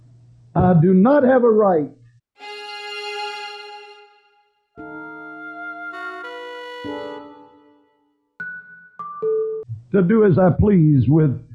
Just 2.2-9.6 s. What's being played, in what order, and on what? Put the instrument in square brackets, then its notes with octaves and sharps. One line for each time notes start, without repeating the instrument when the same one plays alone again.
[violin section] G#4 F6
[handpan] D#4 A4 [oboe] F5
[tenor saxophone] F#4
B4
[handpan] D4 G#4 A4
[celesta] F#6
D6
A4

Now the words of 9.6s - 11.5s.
to do as I please with